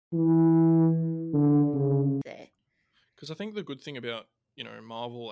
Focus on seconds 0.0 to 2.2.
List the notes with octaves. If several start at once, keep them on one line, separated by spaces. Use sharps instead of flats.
E3
D3
C#3